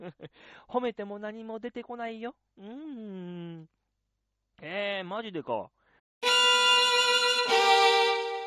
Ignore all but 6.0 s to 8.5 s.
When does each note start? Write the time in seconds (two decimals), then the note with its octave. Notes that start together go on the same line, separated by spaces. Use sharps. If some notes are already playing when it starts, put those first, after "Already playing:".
6.23 B4 F6
7.48 G4 A#4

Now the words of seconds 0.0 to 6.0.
褒めても何も出てこないよ。うーん。えー、マジでか。